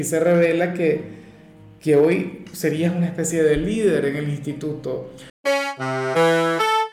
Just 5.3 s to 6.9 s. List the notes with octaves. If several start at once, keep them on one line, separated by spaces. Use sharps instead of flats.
C#4
C3
E3
A4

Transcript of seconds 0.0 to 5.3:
se revela que, que hoy serías una especie de líder en el instituto